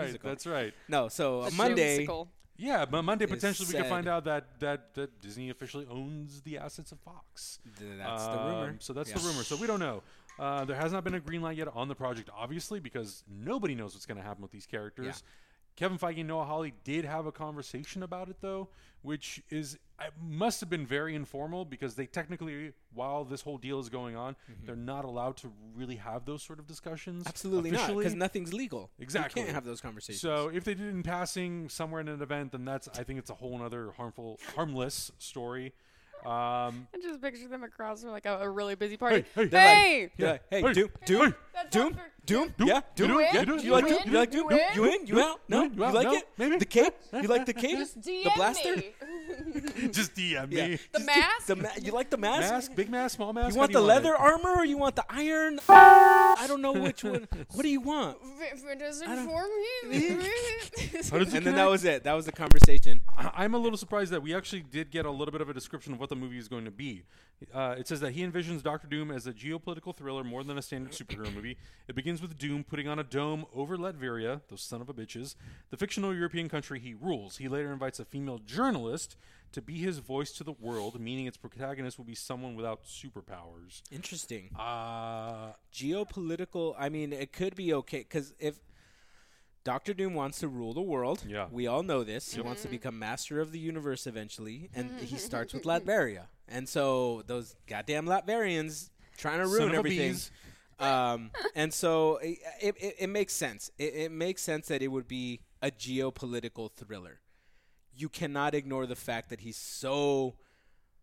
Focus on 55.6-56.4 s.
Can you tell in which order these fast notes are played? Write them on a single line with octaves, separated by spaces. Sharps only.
G4 A5 F#4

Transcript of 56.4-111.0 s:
I don't know which one. What do you want? If it doesn't form How And then that was it. That was the conversation. I'm a little surprised that we actually did get a little bit of a description of what the movie is going to be. Uh, it says that he envisions Doctor Doom as a geopolitical thriller more than a standard superhero movie. It begins with Doom putting on a dome over Latveria, those son of a bitches, the fictional European country he rules. He later invites a female journalist to be his voice to the world, meaning its protagonist will be someone without superpowers. Interesting. Uh, Geopolitical. I mean, it could be okay because if Doctor Doom wants to rule the world, Yeah. we all know this. He wants to become master of the universe eventually, and he starts with Latveria. And so those goddamn Latverians trying to ruin everything. Um, and so it, it, it, it makes sense. It, it makes sense that it would be a geopolitical thriller. You cannot ignore the fact that he's so